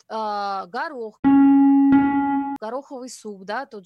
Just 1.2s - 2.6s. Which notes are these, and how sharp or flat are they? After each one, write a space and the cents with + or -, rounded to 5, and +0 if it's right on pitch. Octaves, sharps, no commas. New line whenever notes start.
C#4 -5
C#4 +15